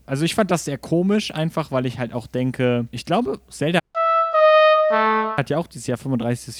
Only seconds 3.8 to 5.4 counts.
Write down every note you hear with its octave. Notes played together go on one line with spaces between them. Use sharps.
E5
D#5
A3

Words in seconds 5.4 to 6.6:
hat ja auch dieses Jahr 35.